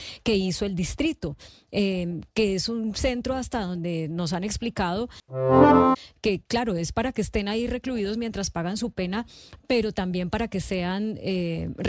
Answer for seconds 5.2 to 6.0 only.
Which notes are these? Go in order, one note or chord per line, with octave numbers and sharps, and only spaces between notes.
C3
F2 C4
D4
F2 C4